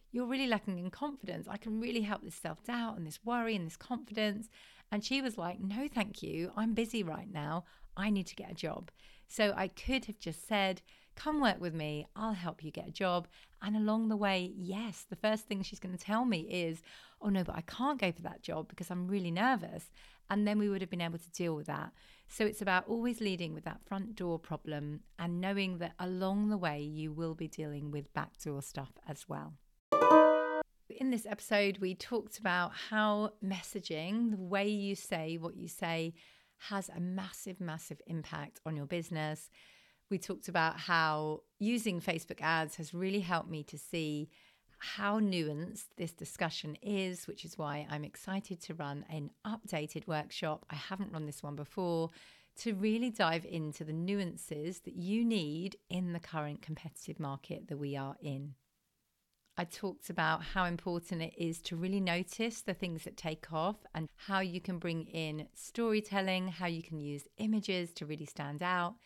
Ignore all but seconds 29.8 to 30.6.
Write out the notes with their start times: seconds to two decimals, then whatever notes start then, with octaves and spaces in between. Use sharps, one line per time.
29.92 D5
30.01 B4
30.10 D#4